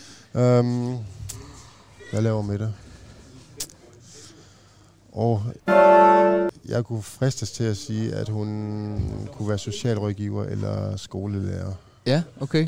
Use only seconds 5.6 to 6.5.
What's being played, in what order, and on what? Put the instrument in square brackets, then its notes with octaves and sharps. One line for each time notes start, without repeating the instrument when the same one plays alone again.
[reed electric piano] G3 C#5 [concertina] A3 A4 [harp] F4 [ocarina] D5